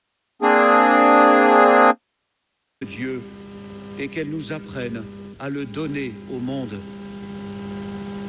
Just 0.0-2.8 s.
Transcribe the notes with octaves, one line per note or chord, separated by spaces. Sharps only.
A#3 C4 D4 G#4